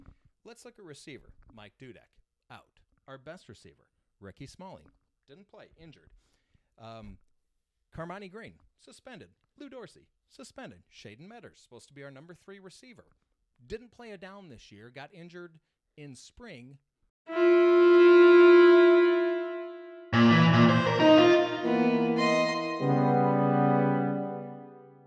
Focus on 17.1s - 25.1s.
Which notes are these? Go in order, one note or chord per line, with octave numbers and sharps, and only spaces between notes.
E4 F4
A#2
E3
A#2
C5
A#4
D#4
F4
E3 A#3 B3
D#5 C6
C#3 G3 B3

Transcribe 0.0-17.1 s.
Let's look at receiver. Mike Dudek, out. Our best receiver, Ricky Smalling, didn't play, injured. Um, Carmoni Green, suspended. Lou Dorsey, suspended. Shaden Metters, supposed to be our number three receiver. Didn't play a down this year, got injured in spring,